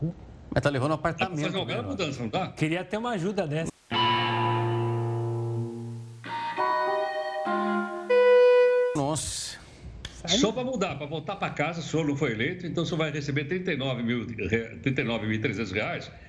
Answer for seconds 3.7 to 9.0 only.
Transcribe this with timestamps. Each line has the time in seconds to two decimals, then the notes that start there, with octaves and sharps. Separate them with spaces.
3.92 A#2 A4 B5
6.26 F2 A#5
6.58 F#4 D#5 B5
6.87 G4
7.46 G#3 F4
8.10 B4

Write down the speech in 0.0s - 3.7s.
Mas tá levando um apartamento. Dá fazer uma mudança, não tá? Queria ter uma ajuda dessa.